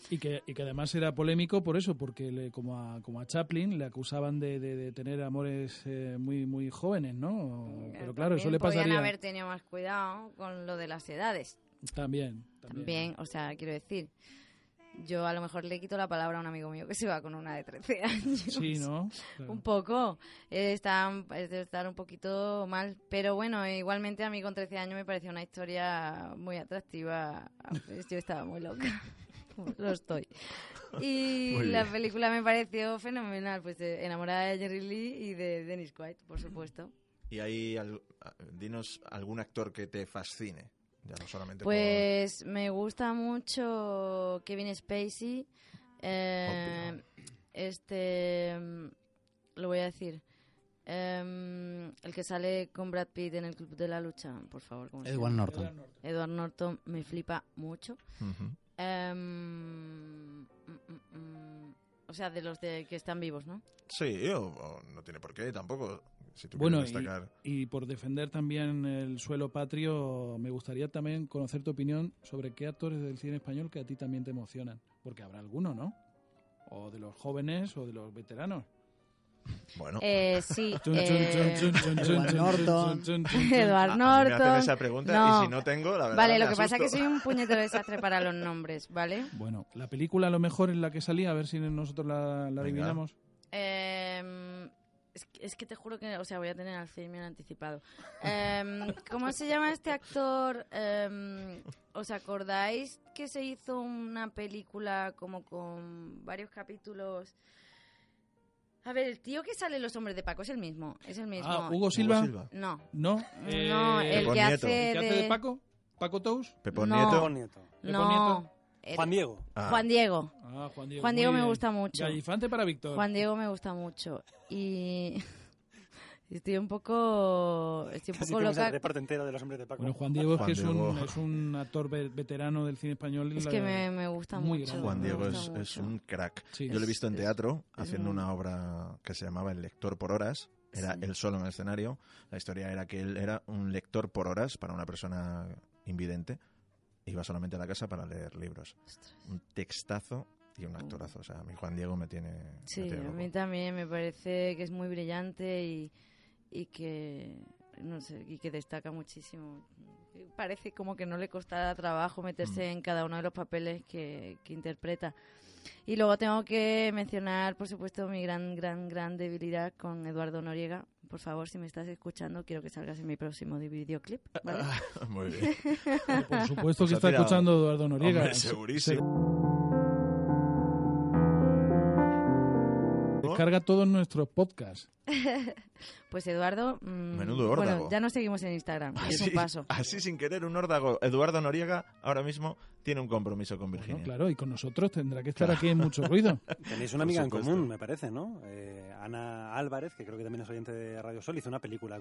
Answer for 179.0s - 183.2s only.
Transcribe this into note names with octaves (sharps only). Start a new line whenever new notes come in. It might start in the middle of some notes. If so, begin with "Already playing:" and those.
Already playing: D3 F3
E2
D3
C4
E2
D3
E2
D3
E2
C4
F3
D4
C3
A#3
E3